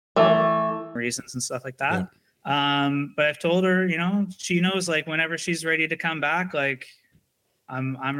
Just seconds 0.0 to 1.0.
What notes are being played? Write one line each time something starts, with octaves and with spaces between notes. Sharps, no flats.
E3 A3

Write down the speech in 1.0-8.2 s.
reasons and stuff like that. Um, but I've told her, you know, she knows like whenever she's ready to come back, like I'm I'm